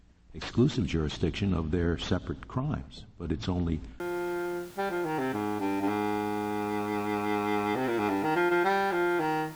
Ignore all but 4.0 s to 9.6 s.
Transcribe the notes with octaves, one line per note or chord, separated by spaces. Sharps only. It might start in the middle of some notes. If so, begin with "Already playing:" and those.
Already playing: F3
G3
F3
D#3
C3
G#2
G2
G2
G#2
C3
A#2
G#2
G2
D#3
F3
F3
G3
F3
D#3